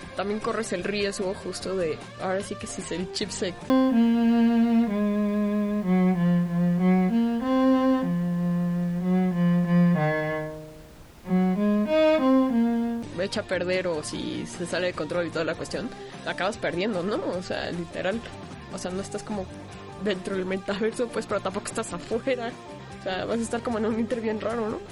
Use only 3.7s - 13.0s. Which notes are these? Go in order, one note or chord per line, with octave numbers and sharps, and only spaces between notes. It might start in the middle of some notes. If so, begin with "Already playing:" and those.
Already playing: C4
A#3
G#3
F#3
F3
F3
F#3
A#3
C4
F3
F#3
F3
F3
D#3
F#3
G#3
D#4
C4
A#3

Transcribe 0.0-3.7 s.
también corres el riesgo justo de, ahora sí que si el chip se